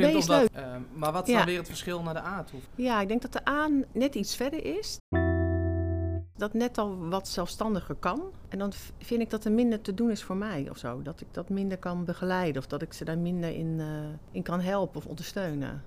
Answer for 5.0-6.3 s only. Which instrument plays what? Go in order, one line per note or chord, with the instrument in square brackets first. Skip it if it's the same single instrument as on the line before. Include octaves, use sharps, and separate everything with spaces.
[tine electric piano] F2 E4 F#4 E5 A6